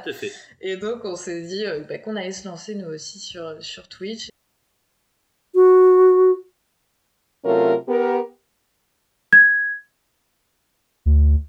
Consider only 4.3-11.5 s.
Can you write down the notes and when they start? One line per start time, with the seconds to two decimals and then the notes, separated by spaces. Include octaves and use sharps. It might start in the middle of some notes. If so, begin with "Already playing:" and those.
5.55 F#4
7.45 C3 F#3 A3 C#4 F4 A#4
7.88 B3 G4 A#4
9.33 G#6
11.06 D2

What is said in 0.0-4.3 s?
Tout à fait. Et donc on s'est dit bah, qu'on allait se lancer nous aussi sur, sur Twitch.